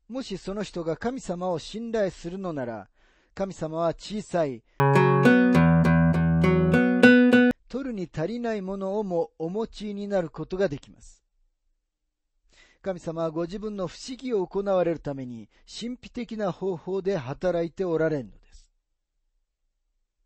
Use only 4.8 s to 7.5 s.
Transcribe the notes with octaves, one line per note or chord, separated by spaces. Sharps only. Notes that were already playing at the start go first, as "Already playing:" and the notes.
Already playing: C#3
F#3
B3
E2
E2
E2
F#3
B3
B3
B3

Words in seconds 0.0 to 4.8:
もしその人が神様を信頼するのなら、神様は小さい